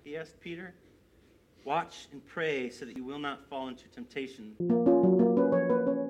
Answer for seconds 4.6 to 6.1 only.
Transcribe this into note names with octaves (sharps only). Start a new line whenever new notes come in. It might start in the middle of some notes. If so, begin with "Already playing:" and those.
Already playing: F3
A#3
C#4 F4
F#3
A#3
C#4 B4
F3 C#5
A#3 B4
C#4 C#5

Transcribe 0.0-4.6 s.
He asked Peter. Watch and pray so that you will not fall into temptation.